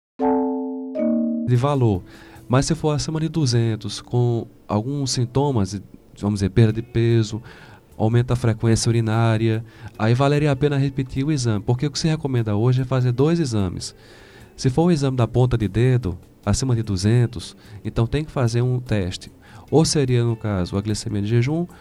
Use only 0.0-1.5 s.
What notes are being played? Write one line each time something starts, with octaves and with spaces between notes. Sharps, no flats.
C4 A4 D5 F#5 G#5 A5
A#3 D#4 D5 D#5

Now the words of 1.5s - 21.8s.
de valor. Mas se for acima de 200, com alguns sintomas, vamos dizer, perda de peso, aumenta a frequência urinária, aí valeria a pena repetir o exame, porque o que se recomenda hoje é fazer dois exames. Se for o exame da ponta de dedo, acima de 200, então tem que fazer um teste ou seria, no caso, a glicemia de jejum,